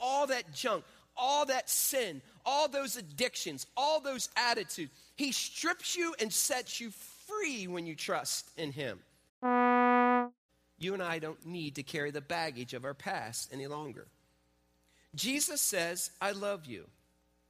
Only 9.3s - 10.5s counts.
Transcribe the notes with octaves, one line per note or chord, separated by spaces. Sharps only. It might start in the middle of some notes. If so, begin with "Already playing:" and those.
B3